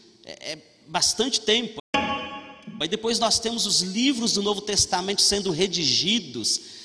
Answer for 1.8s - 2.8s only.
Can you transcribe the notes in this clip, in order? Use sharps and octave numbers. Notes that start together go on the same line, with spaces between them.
C#4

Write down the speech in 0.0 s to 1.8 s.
É, é bastante tempo.